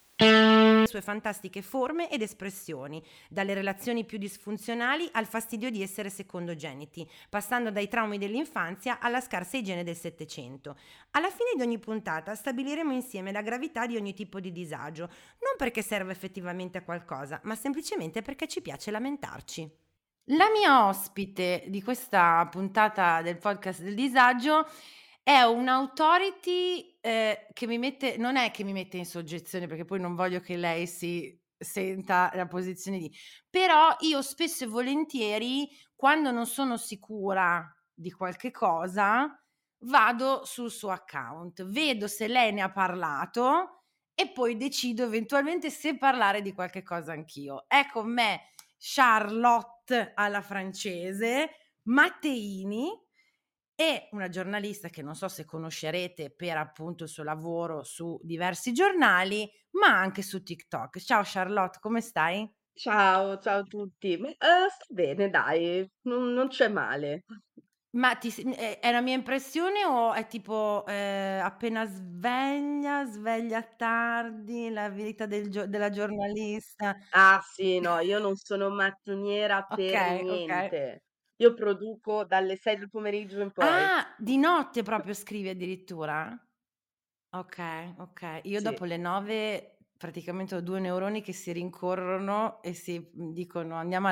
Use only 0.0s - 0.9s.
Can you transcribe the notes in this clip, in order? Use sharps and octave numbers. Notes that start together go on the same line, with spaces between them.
A3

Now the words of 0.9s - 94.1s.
sue fantastiche forme ed espressioni, dalle relazioni più disfunzionali al fastidio di essere secondogeniti, passando dai traumi dell'infanzia alla scarsa igiene del Settecento. Alla fine di ogni puntata stabiliremo insieme la gravità di ogni tipo di disagio, non perché serve effettivamente a qualcosa, ma semplicemente perché ci piace lamentarci. La mia ospite di questa puntata del podcast del disagio è un'autority eh, che mi mette, non è che mi mette in soggezione perché poi non voglio che lei si senta la posizione di, però io spesso e volentieri quando non sono sicura di qualche cosa vado sul suo account, vedo se lei ne ha parlato e poi decido eventualmente se parlare di qualche cosa anch'io. È con me Charlotte alla francese, Matteini, e una giornalista che non so se conoscerete per appunto il suo lavoro su diversi giornali, ma anche su TikTok. Ciao Charlotte, come stai? Ciao, ciao a tutti. Ma, eh, sto bene, dai, non, non c'è male. Ma ti, è, una mia impressione o è tipo eh, appena sveglia, sveglia tardi, la vita del gio- della giornalista? Ah sì, no, io non sono mattiniera per Ok, ok. niente. Io produco dalle 6 del pomeriggio in poi. Ah, di notte proprio scrivi addirittura? Ok, ok. Io Sì. dopo le 9 praticamente ho due neuroni che si rincorrono e si dicono andiamo a